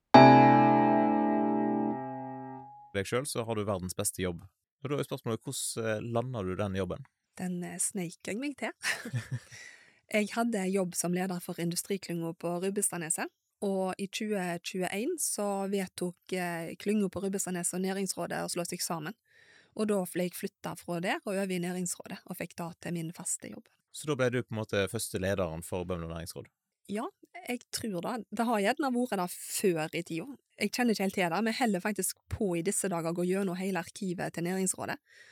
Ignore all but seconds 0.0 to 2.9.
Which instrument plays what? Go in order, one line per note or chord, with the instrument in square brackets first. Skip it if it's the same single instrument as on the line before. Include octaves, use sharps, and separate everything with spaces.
[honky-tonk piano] C3 [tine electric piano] A3 D4 E4 [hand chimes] G#5